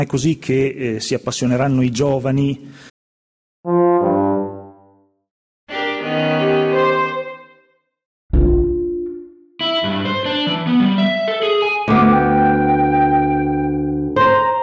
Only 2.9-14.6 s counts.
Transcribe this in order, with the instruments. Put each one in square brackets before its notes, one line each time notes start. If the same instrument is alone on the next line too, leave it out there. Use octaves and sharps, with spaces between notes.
[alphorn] F3
G2
[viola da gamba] D4 G4 A#4
D#3 B3 C#4
[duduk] G4
[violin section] C5
[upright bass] D4 F4
[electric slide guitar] E4
G2
C5
D4
E3
B3
G3
E5
A4
G#4
G#5
[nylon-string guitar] D2 B3 [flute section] D6
[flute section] G5
[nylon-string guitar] C5 [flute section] A#5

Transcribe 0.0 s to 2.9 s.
è così che eh, si appassioneranno i giovani